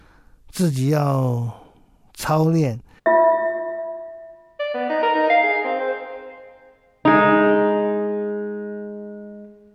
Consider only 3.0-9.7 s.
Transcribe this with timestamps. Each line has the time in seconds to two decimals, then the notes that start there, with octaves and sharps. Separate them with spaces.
3.06 F4 E5
4.60 D5
4.74 B3
4.90 D#4
5.03 A#4
5.15 D#4
5.30 F5
5.43 G#4
5.64 C4
5.80 C5
7.05 G#3 D#4